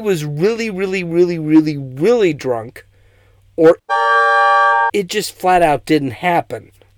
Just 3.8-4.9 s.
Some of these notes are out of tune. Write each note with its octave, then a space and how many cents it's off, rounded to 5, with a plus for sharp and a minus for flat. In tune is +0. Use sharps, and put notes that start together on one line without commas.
A#4 -20 D5 -30 G5 +30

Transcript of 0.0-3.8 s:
was really, really, really, really, really drunk, or